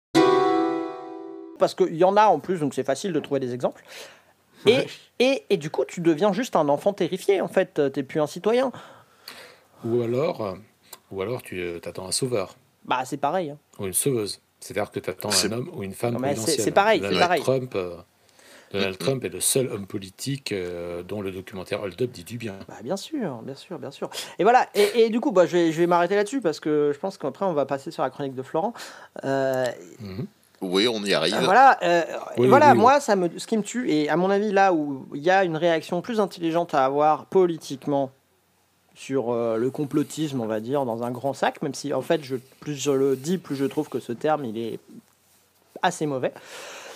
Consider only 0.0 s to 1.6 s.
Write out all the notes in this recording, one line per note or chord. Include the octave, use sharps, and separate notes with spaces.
E4 F#4 G4 B4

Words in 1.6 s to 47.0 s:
parce qu'il y en a en plus, donc c'est facile de trouver des exemples. Et, et, et du coup, tu deviens juste un enfant terrifié, en fait. T'es plus un citoyen. Ou alors, euh, ou alors tu euh, t'attends un sauveur Bah, c'est pareil. hein. ou une sauveuse. C'est-à-dire que tu attends un homme ou une femme Non, mais c'est- pareil, c'est Donald pareil. Trump, euh, Donald. Trump est le seul homme politique euh, dont le documentaire Hold Up dit du bien. Bah, bien sûr, bien sûr, bien sûr. Et voilà, et, et du coup, bah, je vais, je vais m'arrêter là-dessus parce que je pense qu'après, on va passer sur la chronique de Florent. Euh, Mhm. Oui, on y arrive. Euh, voilà, euh, Oui, et voilà oui, oui. moi, ça me, ce qui me tue, et à mon avis, là où il y a une réaction plus intelligente à avoir politiquement sur euh, le complotisme, on va dire, dans un grand sac, même si, en fait, je, plus je le dis, plus je trouve que ce terme, il est assez mauvais.